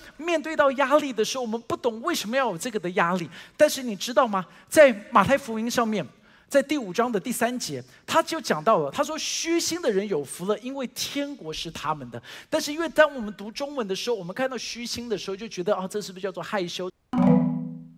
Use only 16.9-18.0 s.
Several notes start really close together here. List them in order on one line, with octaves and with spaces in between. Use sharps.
B3 F#3 G3 E3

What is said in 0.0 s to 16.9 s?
面对到压力的时候，我们不懂为什么要有这个的压力。但是你知道吗？在马太福音上面。在第五章的第三节，他就讲到了，他说：“虚心的人有福了，因为天国是他们的。”但是，因为当我们读中文的时候，我们看到虚心的时候，就觉得啊，这是不是叫做害羞？